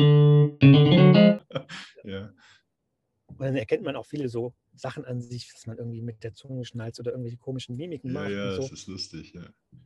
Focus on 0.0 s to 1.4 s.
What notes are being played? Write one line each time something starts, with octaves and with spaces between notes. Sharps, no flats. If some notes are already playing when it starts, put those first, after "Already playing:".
Already playing: D3
C#3
D3
D3
F3
D3 F#3
F3 G#3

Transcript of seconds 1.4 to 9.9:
ja. Und dann erkennt man auch viele so Sachen an sich, dass man irgendwie mit der Zunge schnalzt oder irgendwelche komischen Mimiken macht. Ja, ja, so. das ist lustig, ja.